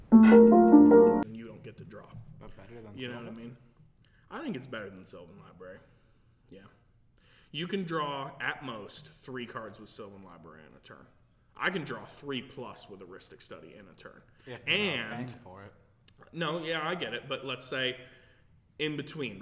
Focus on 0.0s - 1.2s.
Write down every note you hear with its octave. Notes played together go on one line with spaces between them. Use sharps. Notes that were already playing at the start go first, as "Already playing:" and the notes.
A3
A#4
F4
D4
A#4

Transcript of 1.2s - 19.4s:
and you don't get to draw." But better than You know what I mean? I think it's better than Sylvan Library. Yeah. You can draw at most three cards with Sylvan Library in a turn. I can draw three plus with a Rhystic Study in a turn. If and for it. no, yeah, I get it. But let's say in between,